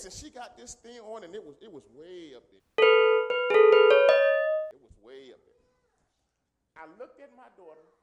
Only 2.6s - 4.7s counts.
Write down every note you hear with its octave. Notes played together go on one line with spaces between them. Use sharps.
A4
B4
B4
G#4
A4
B4
C#5
D#5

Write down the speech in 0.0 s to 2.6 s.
And she got this thing on and it was, it was way up there.